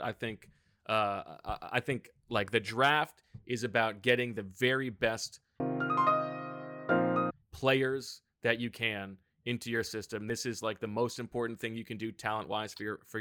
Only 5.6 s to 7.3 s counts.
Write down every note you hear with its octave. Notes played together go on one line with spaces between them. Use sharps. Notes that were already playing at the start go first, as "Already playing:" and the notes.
Already playing: C3 D#3 C4 F4
F6
D#6
C6
D#5 D#6
A#2 F3 C4 D#4 F5 F6
D#6